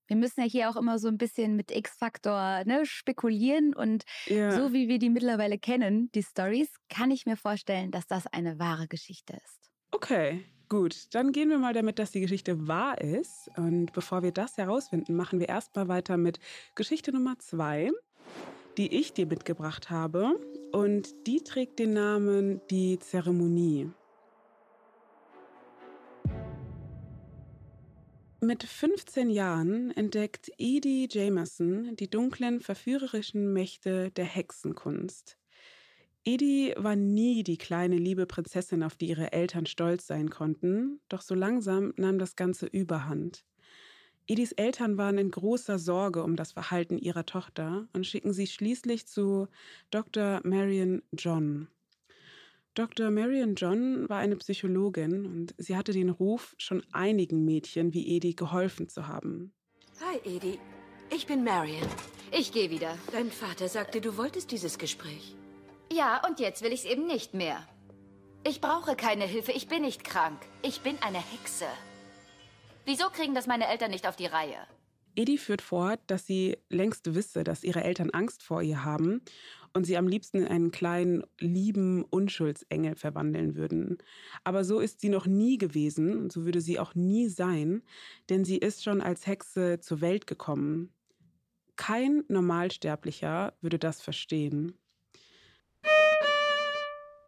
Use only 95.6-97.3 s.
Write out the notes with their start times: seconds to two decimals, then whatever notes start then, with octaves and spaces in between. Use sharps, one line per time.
95.86 D#5
96.24 D5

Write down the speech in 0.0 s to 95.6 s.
Wir müssen ja hier auch immer so ein bisschen mit X-Faktor ne, spekulieren und ja. so wie wir die mittlerweile kennen, die Stories, kann ich mir vorstellen, dass das eine wahre Geschichte ist. Okay, Gut, dann gehen wir mal damit, dass die Geschichte wahr ist. Und bevor wir das herausfinden, machen wir erstmal weiter mit Geschichte Nummer zwei, die ich dir mitgebracht habe. Und die trägt den Namen Die Zeremonie. Mit 15 Jahren entdeckt Edie Jameson die dunklen, verführerischen Mächte der Hexenkunst. Edi war nie die kleine liebe Prinzessin, auf die ihre Eltern stolz sein konnten, doch so langsam nahm das Ganze überhand. Edis Eltern waren in großer Sorge um das Verhalten ihrer Tochter und schicken sie schließlich zu Dr. Marion John. Dr. Marion John war eine Psychologin und sie hatte den Ruf, schon einigen Mädchen wie Edi geholfen zu haben. Hi, Edi. Ich bin Marion. Ich gehe wieder. Dein Vater sagte, du wolltest dieses Gespräch. Ja, und jetzt will ich es eben nicht mehr. Ich brauche keine Hilfe, ich bin nicht krank. Ich bin eine Hexe. Wieso kriegen das meine Eltern nicht auf die Reihe? Edi führt fort, dass sie längst wisse, dass ihre Eltern Angst vor ihr haben und sie am liebsten in einen kleinen, lieben Unschuldsengel verwandeln würden. Aber so ist sie noch nie gewesen und so würde sie auch nie sein, denn sie ist schon als Hexe zur Welt gekommen. Kein Normalsterblicher würde das verstehen.